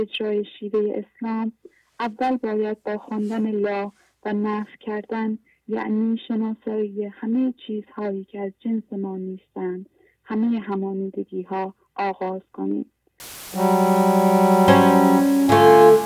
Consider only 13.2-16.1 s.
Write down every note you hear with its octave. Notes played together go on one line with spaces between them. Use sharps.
F#3 G3
C#4 C5
D3 A3 F4 G#5